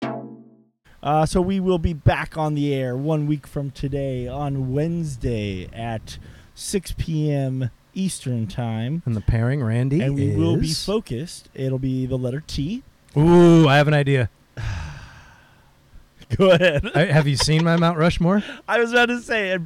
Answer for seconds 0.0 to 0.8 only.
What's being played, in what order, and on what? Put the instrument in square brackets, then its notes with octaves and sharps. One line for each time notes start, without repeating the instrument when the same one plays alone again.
[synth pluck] C3 A3 A#3 C#4 E4 G4